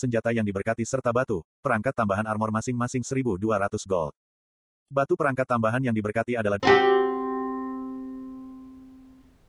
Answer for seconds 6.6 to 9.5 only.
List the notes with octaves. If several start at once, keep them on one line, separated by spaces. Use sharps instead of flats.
C4 F#4 G4